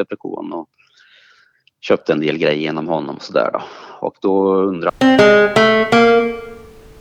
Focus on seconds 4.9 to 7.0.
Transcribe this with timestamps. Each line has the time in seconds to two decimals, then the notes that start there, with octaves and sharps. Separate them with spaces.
5.01 C4
5.19 G#3
5.56 A3
5.92 A#3